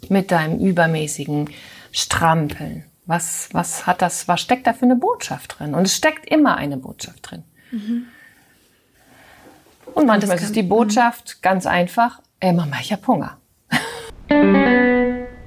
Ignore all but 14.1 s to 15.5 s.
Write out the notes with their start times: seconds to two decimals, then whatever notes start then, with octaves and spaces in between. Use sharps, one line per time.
14.31 D4
14.42 G3
14.54 C#4
14.66 B3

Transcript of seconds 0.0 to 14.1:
mit deinem übermäßigen Strampeln. Was, was hat das, was steckt da für eine Botschaft drin? Und es steckt immer eine Botschaft drin. Mhm. Und manchmal ist die Botschaft mh. ganz einfach, ey Mama, ich hab Hunger.